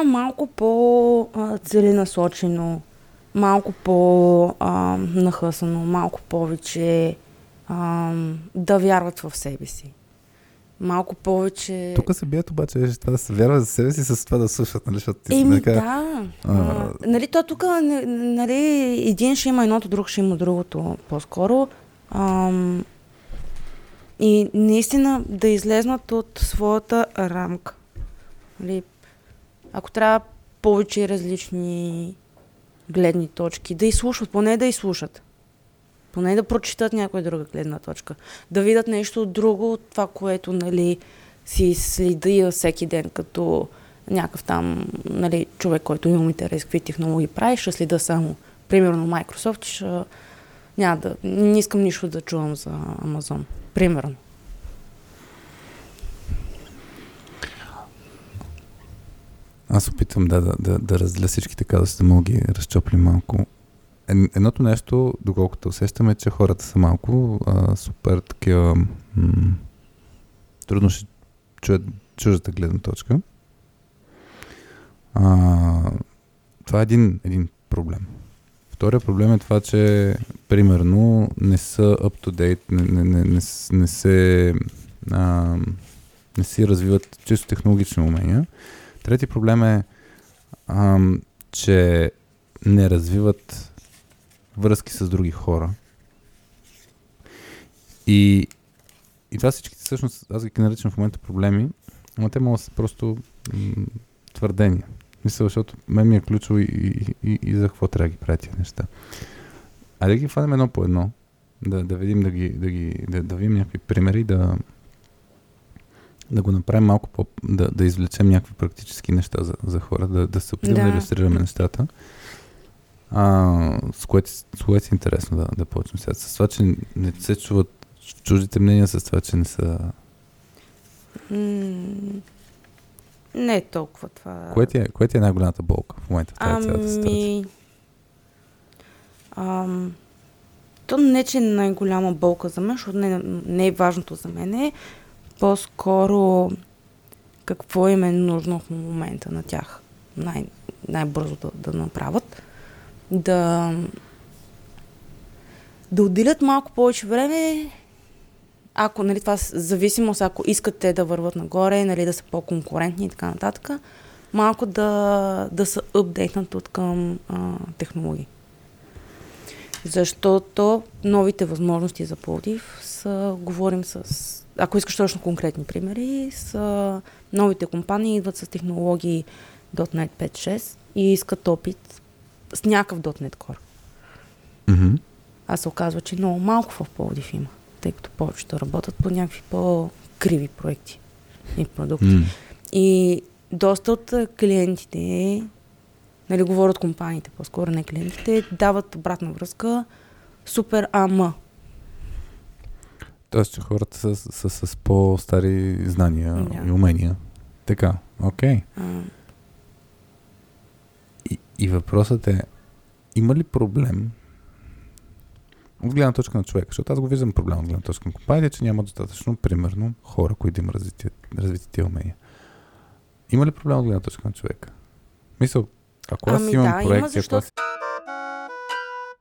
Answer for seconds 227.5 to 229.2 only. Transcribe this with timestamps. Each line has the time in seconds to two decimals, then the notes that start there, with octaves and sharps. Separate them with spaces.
227.57 E4 A#4 D#6 E6 F#6
227.81 A#4 C5 D5
228.07 C#4 F#5
228.48 B4
228.69 B5 F6 G6